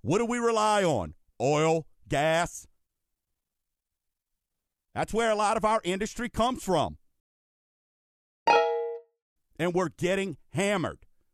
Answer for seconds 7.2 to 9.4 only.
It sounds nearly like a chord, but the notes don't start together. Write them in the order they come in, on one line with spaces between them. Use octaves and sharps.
A#5 G#5 A#4 E5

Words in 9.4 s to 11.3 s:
And we're getting hammered.